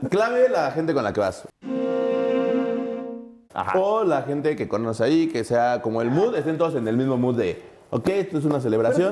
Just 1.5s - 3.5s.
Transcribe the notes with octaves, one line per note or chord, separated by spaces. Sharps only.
A#3 C4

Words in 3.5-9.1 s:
Ajá. O la gente que conoces ahí, que sea como el mood, estén todos en el mismo mood de, ok, esto es una Pero celebración.